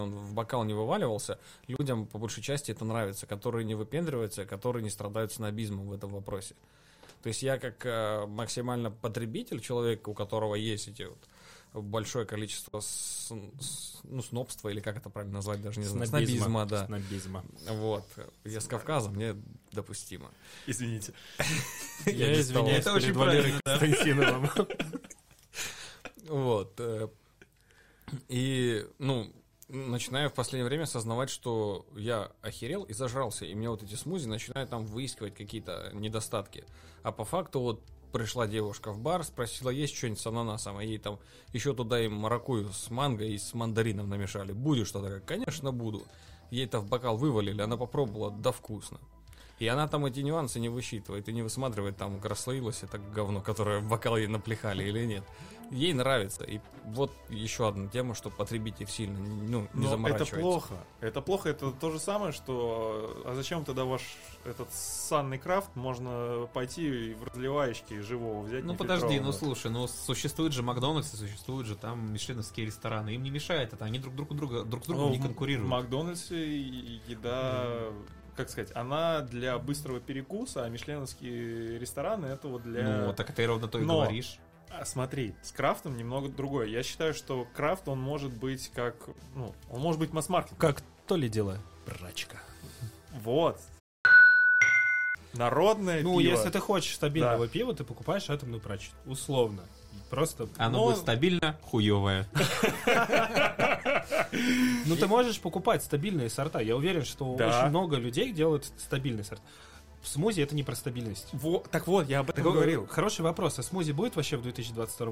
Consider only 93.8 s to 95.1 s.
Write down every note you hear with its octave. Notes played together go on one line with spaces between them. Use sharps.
F#6
C7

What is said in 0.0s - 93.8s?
он в бокал не вываливался, людям, по большей части, это нравится, которые не выпендриваются, которые не страдают снобизмом в этом вопросе. То есть я как э, максимально потребитель, человек, у которого есть эти вот большое количество с- с- ну, снобства, или как это правильно назвать, даже не знаю, снобизма, да. Снобизма. Вот. Я с Кавказа, мне допустимо. Извините. Я извиняюсь. Это очень правильно, Константиновым. Вот. э, И, ну, начинаю в последнее время осознавать, что я охерел и зажрался, и мне вот эти смузи начинают там выискивать какие-то недостатки. А по факту вот пришла девушка в бар, спросила, есть что-нибудь с ананасом, а ей там еще туда им маракую с манго и с мандарином намешали. Будешь что-то? Конечно, буду. Ей это в бокал вывалили, она попробовала, да вкусно. И она там эти нюансы не высчитывает и не высматривает, там расслоилось это говно, которое в бокал ей наплехали или нет. Ей нравится. И вот еще одна тема, что потребитель сильно ну, не Но заморачивается. это плохо. Это плохо, это то же самое, что а зачем тогда ваш этот санный крафт можно пойти и в разливаечке живого взять? Ну подожди, ну слушай, ну существует же Макдональдс, и существуют же там мишленовские рестораны. Им не мешает это, они друг друг у друга друг с другом Ну, не в конкурируют. Макдональдсе и- еда, как сказать, она для быстрого перекуса, а мишленовские рестораны это вот для... Ну, так ты ровно то и Но- говоришь. А, Смотри, с крафтом немного другое. Я считаю, что крафт, он может быть как... Ну, он может быть масс-маркет. Как то ли дело прачка. Вот.